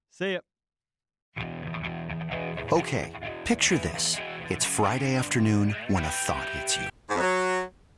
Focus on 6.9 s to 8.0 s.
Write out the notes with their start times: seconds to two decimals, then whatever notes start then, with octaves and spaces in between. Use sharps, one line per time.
7.10 G#2
7.15 F2
7.20 F#3